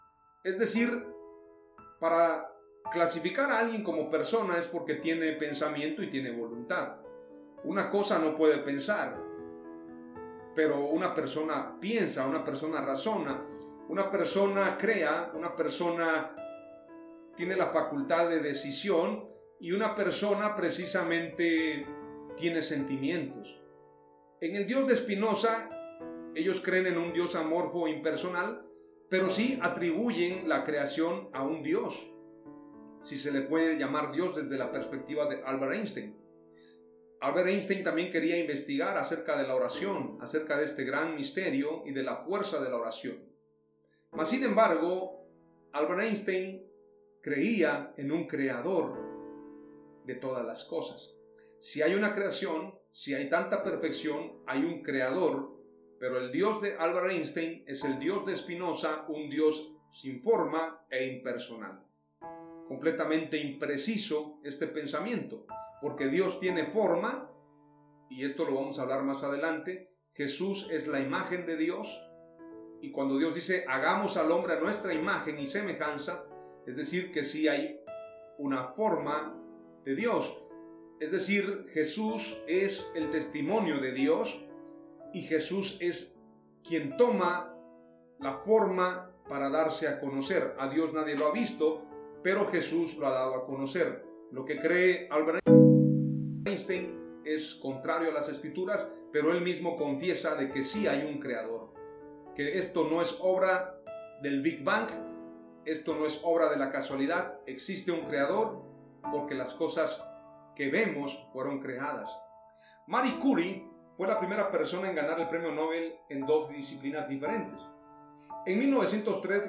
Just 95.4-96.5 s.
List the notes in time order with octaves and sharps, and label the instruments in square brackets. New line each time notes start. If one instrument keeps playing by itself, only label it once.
[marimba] D3 G#3 B3 D#4 B4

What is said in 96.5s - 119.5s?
Einstein es contrario a las escrituras, pero él mismo confiesa de que sí hay un creador, que esto no es obra del Big Bang, esto no es obra de la casualidad, existe un creador porque las cosas que vemos fueron creadas. Marie Curie fue la primera persona en ganar el premio Nobel en dos disciplinas diferentes. En 1903